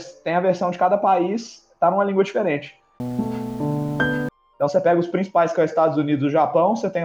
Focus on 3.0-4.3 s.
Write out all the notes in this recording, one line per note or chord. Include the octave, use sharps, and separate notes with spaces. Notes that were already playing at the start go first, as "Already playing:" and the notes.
Already playing: B2 B3
A3
D3
B3 G6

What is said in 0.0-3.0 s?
tem a versão de cada país, tá numa língua diferente.